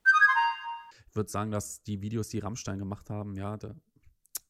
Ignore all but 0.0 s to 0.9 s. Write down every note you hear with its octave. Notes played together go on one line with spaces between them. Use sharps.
G6
D#6
G#6
C6
A#5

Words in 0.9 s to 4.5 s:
ich würde sagen, dass die Videos, die Rammstein gemacht haben, ja, da,